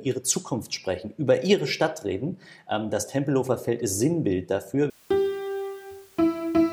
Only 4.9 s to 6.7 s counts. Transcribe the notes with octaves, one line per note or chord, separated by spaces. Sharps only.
G4
E4
E4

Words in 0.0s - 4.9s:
ihre Zukunft sprechen, über ihre Stadt reden. Ähm, das Tempelhofer Feld ist Sinnbild dafür.